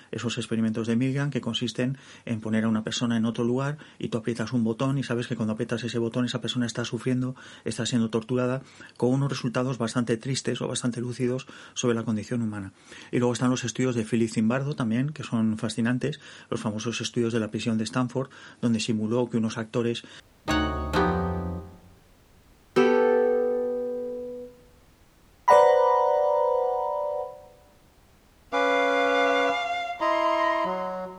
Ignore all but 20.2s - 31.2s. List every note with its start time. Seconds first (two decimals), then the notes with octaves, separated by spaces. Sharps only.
20.48 D2 C3 D#4 C#5 F#5
20.93 F2 F3 F#3 B3 D#4 G4
22.76 B3 G4 A4
25.48 B4 C5 D5 F#5 A#5 B5
28.53 C#4 B4 F5 D6
30.01 E4 D#5 A#5 C6
30.65 F#3